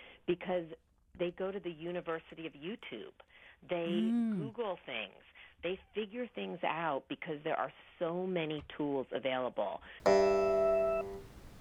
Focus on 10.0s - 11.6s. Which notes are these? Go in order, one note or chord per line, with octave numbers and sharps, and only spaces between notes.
G2 E5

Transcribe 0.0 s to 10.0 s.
because they go to the University of YouTube. They mm. Google things. They figure things out because there are so many tools available.